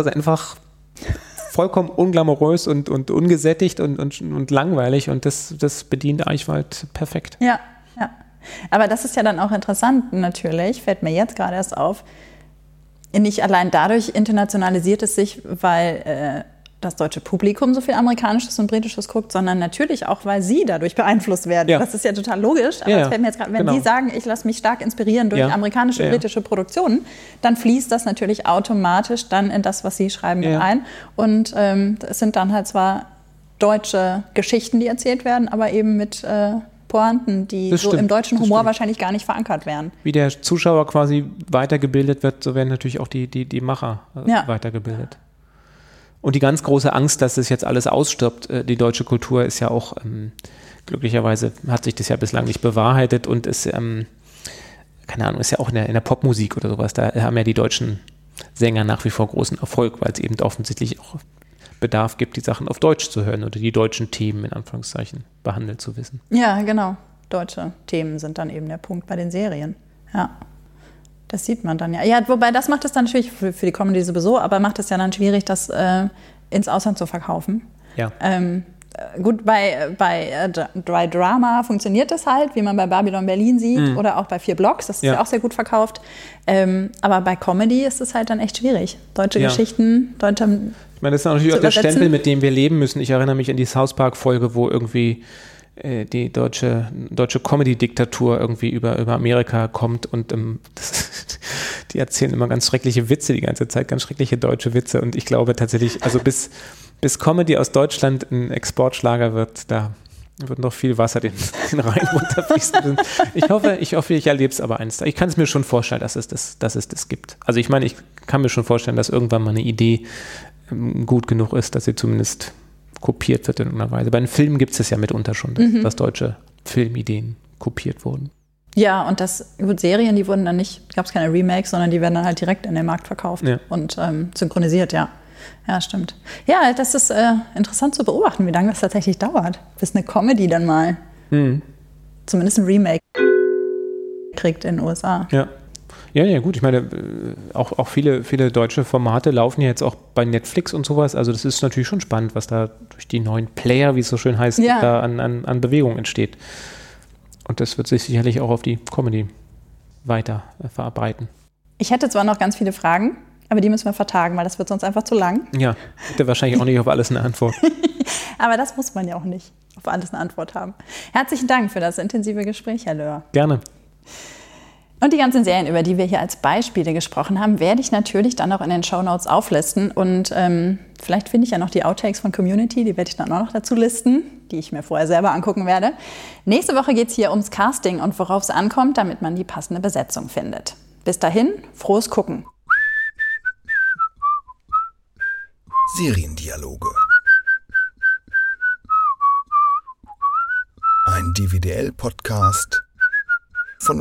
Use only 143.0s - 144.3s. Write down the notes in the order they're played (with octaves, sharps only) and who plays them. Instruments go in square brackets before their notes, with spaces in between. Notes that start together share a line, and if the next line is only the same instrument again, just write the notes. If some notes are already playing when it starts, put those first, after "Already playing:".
[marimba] C4 F#4 G#4 B4